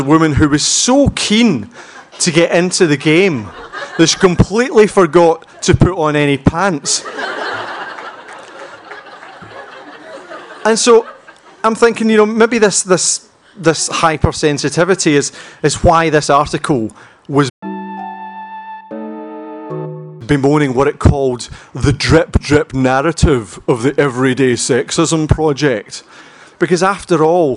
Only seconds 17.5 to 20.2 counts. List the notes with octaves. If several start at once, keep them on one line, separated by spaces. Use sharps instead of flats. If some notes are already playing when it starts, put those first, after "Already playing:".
G3 D#4 F#4 A5
F#5 G5
A3 D#4 A4 C#5
D#3 F#4 C#6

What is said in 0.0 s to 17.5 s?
woman who was so keen to get into the game that she completely forgot to put on any pants. and so I'm thinking, you know, maybe this this this hypersensitivity is is why this article was